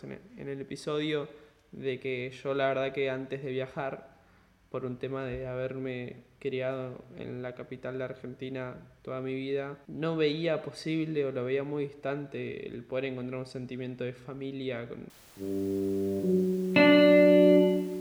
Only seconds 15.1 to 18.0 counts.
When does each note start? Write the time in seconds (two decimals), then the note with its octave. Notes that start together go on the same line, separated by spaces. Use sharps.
15.38 G2
16.23 F#3
16.76 D4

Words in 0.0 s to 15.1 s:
en el, en el episodio, de que yo la verdad que antes de viajar, por un tema de haberme criado en la capital de Argentina toda mi vida, no veía posible o lo veía muy distante el poder encontrar un sentimiento de familia con,